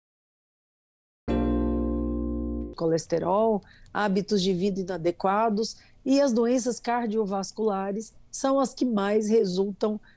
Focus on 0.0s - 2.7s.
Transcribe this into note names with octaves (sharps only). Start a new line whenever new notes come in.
B1 A#3 D4 F4 G4 C5